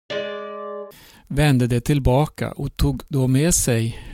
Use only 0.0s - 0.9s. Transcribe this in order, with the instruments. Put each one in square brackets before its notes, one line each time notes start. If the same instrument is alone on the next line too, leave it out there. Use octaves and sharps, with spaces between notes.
[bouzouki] G#3 D5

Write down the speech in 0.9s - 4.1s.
vände de tillbaka och tog då med sig